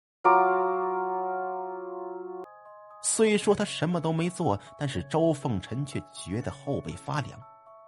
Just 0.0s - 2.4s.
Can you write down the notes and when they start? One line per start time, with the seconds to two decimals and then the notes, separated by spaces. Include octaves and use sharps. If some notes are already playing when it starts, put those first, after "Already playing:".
0.24 F#3 F4 A#5 D6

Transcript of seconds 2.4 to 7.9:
虽说他什么都没做，但是周凤臣却觉得后背发凉。